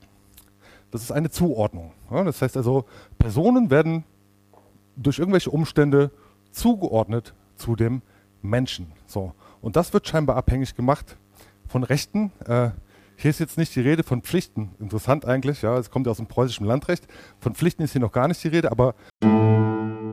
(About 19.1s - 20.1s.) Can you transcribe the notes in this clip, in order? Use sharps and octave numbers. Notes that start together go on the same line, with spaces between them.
A2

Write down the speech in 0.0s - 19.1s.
das ist eine Zuordnung. Das heißt also, Personen werden durch irgendwelche Umstände zugeordnet zu dem Menschen. So. Und das wird scheinbar abhängig gemacht von Rechten. Äh, hier ist jetzt nicht die Rede von Pflichten. Interessant eigentlich, ja, es kommt ja aus dem preußischen Landrecht. Von Pflichten ist hier noch gar nicht die Rede, aber